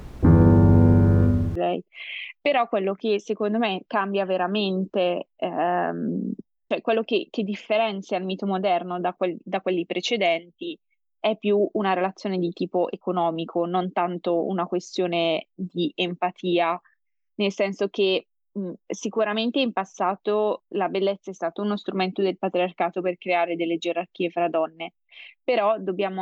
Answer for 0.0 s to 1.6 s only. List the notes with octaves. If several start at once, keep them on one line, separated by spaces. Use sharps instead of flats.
G1 E2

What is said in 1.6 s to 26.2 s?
lei. Però quello che secondo me cambia veramente, ehm, cioè quello che, che, differenzia il mito moderno da, quel, da quelli precedenti, è più una relazione di tipo economico, non tanto una questione di empatia, nel senso che sicuramente in passato la bellezza è stato uno strumento del patriarcato per creare delle gerarchie fra donne, però dobbiamo